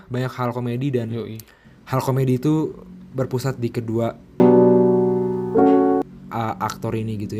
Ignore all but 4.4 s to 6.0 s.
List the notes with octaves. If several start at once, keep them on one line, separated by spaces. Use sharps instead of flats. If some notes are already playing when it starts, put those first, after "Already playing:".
Already playing: B2 F#3 B3 D4 G4
A3 C#4 F#4